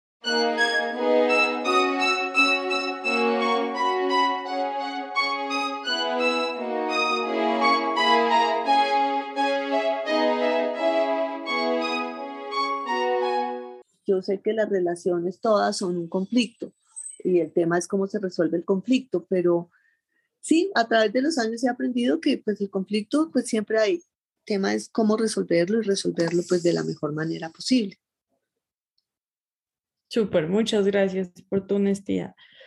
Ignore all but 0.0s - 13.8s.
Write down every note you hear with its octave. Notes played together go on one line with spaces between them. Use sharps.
A#3 D#4 G#4 F#6
G#6
B3 D#4 G#4
E6
C#4 F#4 D#6
E6
C#4 F#4 E6
E6
A#3 C#4 F#4 E6
C#6
C#4 F#4 B5
B5
C#4 G#4 F#5
F#5
C#4 G#4 C#6
D#6
B3 E4 G#4 F#6
E6
A#3 D#4 F#4
D#6
A#3 C#4 E4 G#4
C#6
A#3 E4 G#4 B5
A#5
C#4 G#4 G#5
C#4 G#4 G#5
E5
B3 D#4 G#4 D#5
E5
C#4 E4 G#4 E5
B3 E4 G#4 C#6
D#6
C#4 G#4
C#6
B3 F#4 A#5
G#5